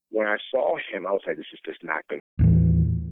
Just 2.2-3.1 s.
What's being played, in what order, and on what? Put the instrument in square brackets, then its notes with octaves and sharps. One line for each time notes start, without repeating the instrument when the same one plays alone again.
[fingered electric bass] D#2 A2 E3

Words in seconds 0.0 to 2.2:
When I saw him, I was like, this is just not good.